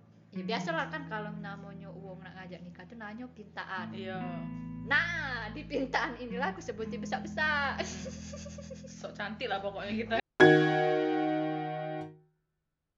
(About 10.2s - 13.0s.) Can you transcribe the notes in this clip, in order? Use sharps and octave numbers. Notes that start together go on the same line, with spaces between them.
D#3 F#4 G#6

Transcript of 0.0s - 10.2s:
ya biasalah kan kalau namanya uang nak ngajak nikah tuh nanya pintaan Iya. nah di pintaan inilah aku sebutin besar-besar Sok cantik lah pokoknya kita ya.